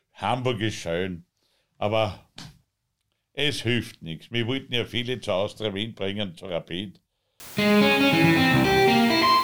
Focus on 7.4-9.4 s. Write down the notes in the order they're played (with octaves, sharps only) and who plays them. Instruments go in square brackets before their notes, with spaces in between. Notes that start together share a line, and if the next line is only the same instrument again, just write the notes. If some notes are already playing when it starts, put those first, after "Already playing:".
[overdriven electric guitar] G#3
C#4
C#4
E3
E3
C4
C2
G4
A#3
E4
C6